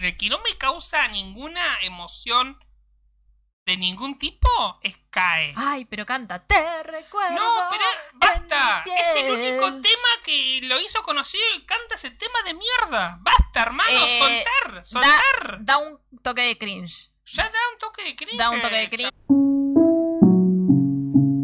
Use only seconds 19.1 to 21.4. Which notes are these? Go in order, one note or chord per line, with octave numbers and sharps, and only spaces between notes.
C#4
E4
F#3
C#3
C#3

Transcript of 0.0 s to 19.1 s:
El que no me causa ninguna emoción de ningún tipo es Cae. Ay, pero canta, te recuerdo. No, pero basta. Es el piel". único tema que lo hizo conocido y canta ese tema de mierda. Basta, hermano, Eh, soltar, Da, soltar. da un toque de cringe. Ya da un toque de cringe. Da un toque de cringe.